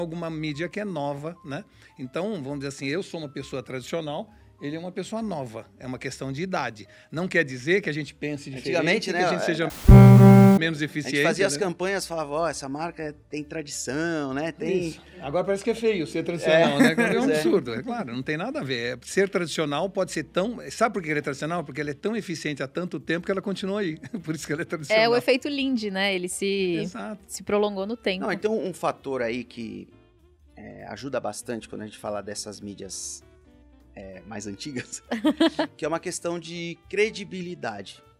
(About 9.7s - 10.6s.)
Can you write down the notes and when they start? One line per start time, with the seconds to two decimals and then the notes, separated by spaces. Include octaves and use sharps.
9.88 B2 G3
10.19 G3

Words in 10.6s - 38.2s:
menos eficiente. A gente fazia né? as campanhas, falava, ó, oh, essa marca tem tradição, né? Tem... Isso. Agora parece que é feio ser tradicional, é. né? É um é. absurdo, é claro, não tem nada a ver. É, ser tradicional pode ser tão... Sabe por que ele é tradicional? Porque ele é tão eficiente há tanto tempo que ela continua aí. Por isso que ela é tradicional. É o efeito Lindy, né? Ele se, se prolongou no tempo. Não, então um fator aí que é, ajuda bastante quando a gente fala dessas mídias é, mais antigas, que é uma questão de credibilidade,